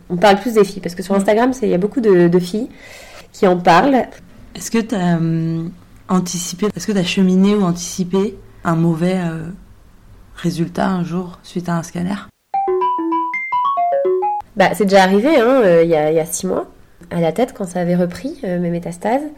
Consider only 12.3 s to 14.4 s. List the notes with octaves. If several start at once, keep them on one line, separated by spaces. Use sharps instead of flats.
G5
F#4
B5
E4
B5
C7
B5
C#6
F5
C#5
F#4
G#5